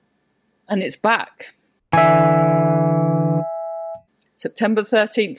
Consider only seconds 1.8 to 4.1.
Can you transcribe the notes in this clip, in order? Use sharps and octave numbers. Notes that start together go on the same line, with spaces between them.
D3 E3 E5 G#5